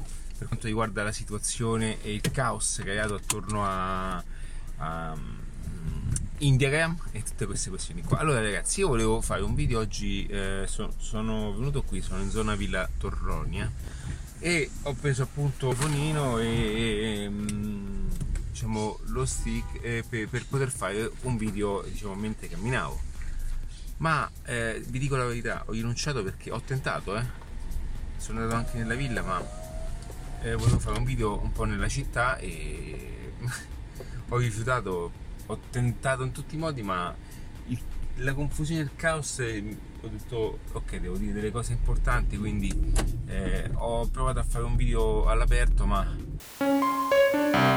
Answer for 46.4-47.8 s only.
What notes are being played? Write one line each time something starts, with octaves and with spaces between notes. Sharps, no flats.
C#4
C6
C#5
D4
C2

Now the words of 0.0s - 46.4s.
per quanto riguarda la situazione e il caos creato attorno a, a mm, Instagram e tutte queste questioni qua. Allora ragazzi, io volevo fare un video oggi, eh, so, sono venuto qui, sono in zona Villa Torronia e ho preso appunto fonino e, e mm, diciamo lo stick eh, per, per poter fare un video diciamo mentre camminavo ma eh, vi dico la verità, ho rinunciato perché ho tentato, eh. Sono andato anche nella villa, ma eh, volevo fare un video un po' nella città e ho rifiutato, ho tentato in tutti i modi, ma il, la confusione il caos eh, ho detto ok, devo dire delle cose importanti, quindi eh, ho provato a fare un video all'aperto, ma